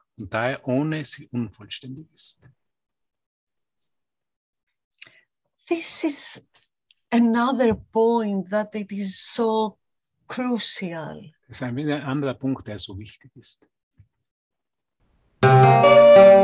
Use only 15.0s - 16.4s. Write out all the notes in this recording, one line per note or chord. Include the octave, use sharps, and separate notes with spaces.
C3
A#3
D5
G3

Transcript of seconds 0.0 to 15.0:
und daher ohne sie unvollständig ist. this is another point that it is so crucial. Das ist ein anderer Punkt, der so wichtig ist.